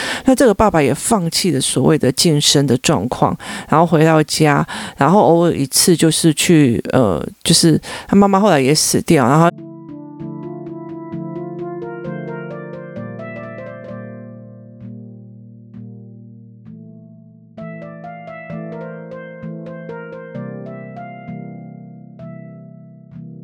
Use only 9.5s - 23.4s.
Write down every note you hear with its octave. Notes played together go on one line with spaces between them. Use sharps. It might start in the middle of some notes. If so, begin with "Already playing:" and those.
Already playing: D3 F3 A3
E4
D4
D3 F3 A3 E4
F4
E4
E4
D3 F3 A3 E4
F4
F4
A#4
D3 F3 A3 C5
A#4
D5
C5
A#2 G3 A#3 D5
E5
D5
E5
C5
D5
C5
A#2 G3 A#3 D5
A#2 G3 A#3
A#2 G3 A#3
E3 A3
E3 A3 E5
D5
F5
E5
E3 A3 D5
A#4
C5
C5
E3 A3
C5
A#4
C5
C3 E3 G3 A#3 D5
E5
F5
C3 E3 G3 A#3
C3 E3 G3 A#3 E5
C3 E3 G3 A#3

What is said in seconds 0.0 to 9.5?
那这个爸爸也放弃了所谓的晋升的状况，然后回到家，然后偶尔一次就是去，呃，就是他妈妈后来也死掉，然后